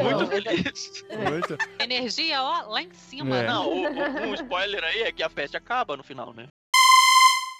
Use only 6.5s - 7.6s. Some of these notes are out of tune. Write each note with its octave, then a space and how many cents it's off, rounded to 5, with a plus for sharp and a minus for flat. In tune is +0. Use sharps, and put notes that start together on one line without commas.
C6 -15